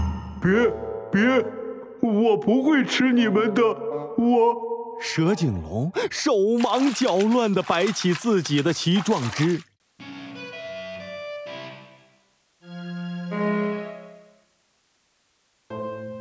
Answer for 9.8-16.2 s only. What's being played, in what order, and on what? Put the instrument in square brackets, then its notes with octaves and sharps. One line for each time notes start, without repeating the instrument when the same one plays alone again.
[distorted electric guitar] B1 C#4
B4
F#2 E5
D5
G3 E4
[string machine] F3 F6 G#6
[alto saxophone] G#3 [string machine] C#5 D#5 E5
[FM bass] A2 [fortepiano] C5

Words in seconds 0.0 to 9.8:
别别，我不会吃你们的。我蛇颈龙手忙脚乱地摆起自己的鳍状肢。